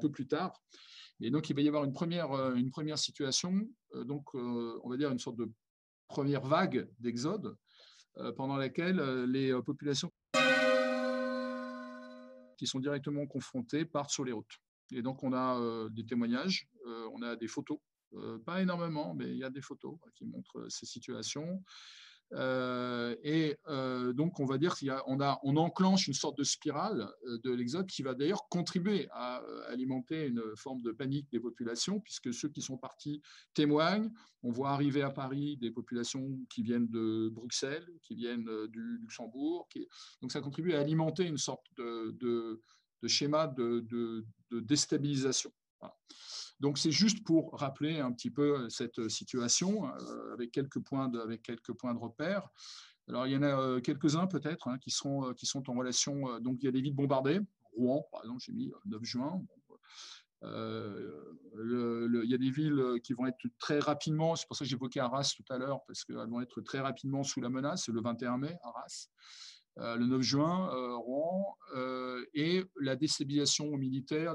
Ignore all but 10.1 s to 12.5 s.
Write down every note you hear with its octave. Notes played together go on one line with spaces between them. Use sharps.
B3 C5 D#5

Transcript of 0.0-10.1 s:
peu plus tard. Et donc, il va y avoir une première, une première situation, donc on va dire une sorte de première vague d'exode, pendant laquelle les populations